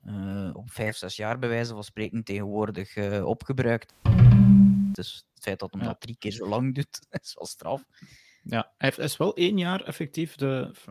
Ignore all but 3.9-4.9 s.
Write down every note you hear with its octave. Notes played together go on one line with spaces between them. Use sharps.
A2
F#3
B2
A3
G3